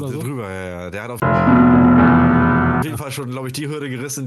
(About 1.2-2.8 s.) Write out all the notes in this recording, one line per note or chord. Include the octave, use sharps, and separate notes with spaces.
F1
B2
F1
E2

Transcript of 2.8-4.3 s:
jeden ja. Fall schon, glaube ich, die Hürde gerissen,